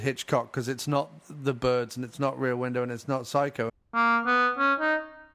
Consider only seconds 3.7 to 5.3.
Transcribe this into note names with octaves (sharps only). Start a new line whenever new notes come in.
A#3
B3
C#4
D#4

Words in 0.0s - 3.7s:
Hitchcock because it's not The Birds and it's not Rear Window and it's not Psycho,